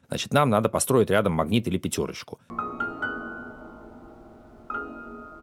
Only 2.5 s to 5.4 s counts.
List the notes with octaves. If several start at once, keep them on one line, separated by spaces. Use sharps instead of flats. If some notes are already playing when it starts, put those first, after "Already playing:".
Already playing: A#1 A#2 F3 C6 C#6
D#6
F6
F#6
D#6
F6